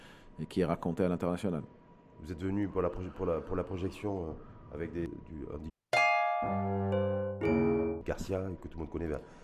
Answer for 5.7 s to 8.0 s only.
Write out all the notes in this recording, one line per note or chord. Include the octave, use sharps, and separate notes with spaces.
D#5 F5 G#5 D6
G2
C5
D#2 C#3 E4 G#4 D7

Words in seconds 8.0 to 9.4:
Garcia, que tout le monde connaît